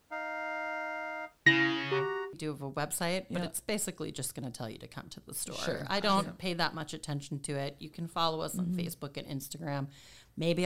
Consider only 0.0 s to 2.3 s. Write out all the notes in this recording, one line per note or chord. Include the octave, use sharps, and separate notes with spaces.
D#4 F5
C#3 E4 A#6
F#4 G4 A#5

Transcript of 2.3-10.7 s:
do have a website, but Yeah. it's basically just going to tell you to come to the store. Sure. I don't pay that much attention to it. You can follow us Mm-hmm. on Facebook and Instagram. Maybe